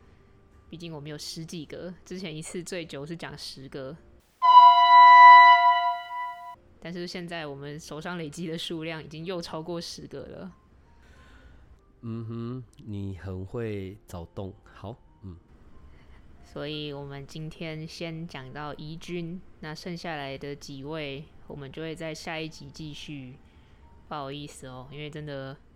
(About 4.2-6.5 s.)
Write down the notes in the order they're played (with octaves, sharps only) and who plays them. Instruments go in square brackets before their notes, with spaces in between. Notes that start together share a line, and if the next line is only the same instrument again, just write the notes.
[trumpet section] F5 B5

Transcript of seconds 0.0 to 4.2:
毕竟我们有十几个，之前一次最久是讲十个，